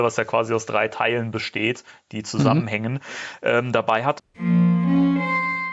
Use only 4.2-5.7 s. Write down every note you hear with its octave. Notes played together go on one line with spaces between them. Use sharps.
F3 A#3
C#4
C5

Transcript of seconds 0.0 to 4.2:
was ja quasi aus drei Teilen besteht, die zusammenhängen. Mhm. Ähm, dabei hat